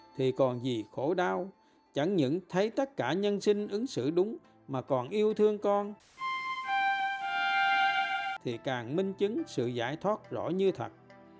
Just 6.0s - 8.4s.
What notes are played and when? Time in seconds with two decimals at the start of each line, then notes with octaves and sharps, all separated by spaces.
6.19 C6
6.66 G5
7.25 F5 G5